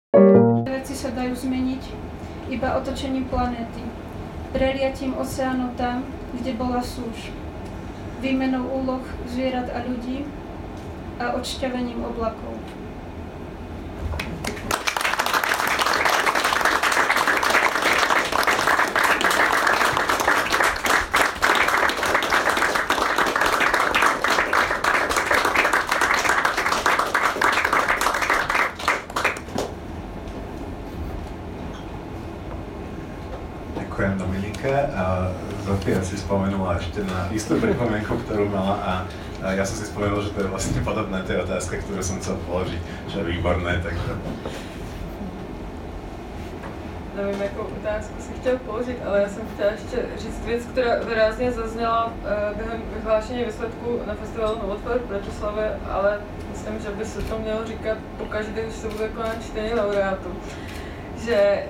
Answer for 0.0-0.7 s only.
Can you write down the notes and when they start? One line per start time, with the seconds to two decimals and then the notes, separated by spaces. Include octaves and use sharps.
0.14 G3 A#3 C#5
0.34 A#2 A#4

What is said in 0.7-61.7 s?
veci sa dajú zmeniť iba otočením planéty, preliatím oceánu tam, kde bola súž, výmenou úloh zvierat a ľudí a odšťavením oblakov. Ďakujem Dominike. A Zofia si spomenula ešte na istú pripomienku, ktorú mala a, a ja som si spomenul, že to je vlastne podobné tej otázke, ktorú som chcel položiť, čo je výborné, takže nevím, jakou otázku si chtěl položit, ale já jsem chtěla ještě říct věc, která výrazně zazněla eh, během vyhlášení výsledků na festivalu Novotvor v Bratislavě, ale myslím, že by se to mělo říkat pokaždé, když se bude konat čtení laureátů. Že